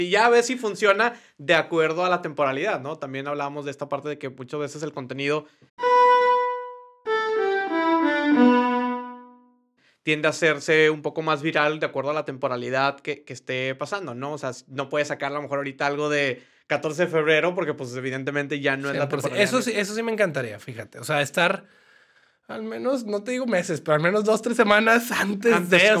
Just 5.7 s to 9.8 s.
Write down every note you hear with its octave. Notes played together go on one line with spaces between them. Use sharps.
B4
A4
G4
E4
D4
B3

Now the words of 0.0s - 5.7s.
Y ya ves si funciona de acuerdo a la temporalidad, ¿no? También hablábamos de esta parte de que muchas veces el contenido